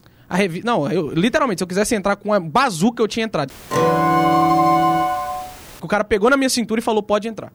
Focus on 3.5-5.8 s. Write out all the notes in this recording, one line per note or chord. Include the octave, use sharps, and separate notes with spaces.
F#2 D3 E3 D5 F#5 C6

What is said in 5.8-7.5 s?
Que o cara pegou na minha cintura e falou, pode entrar.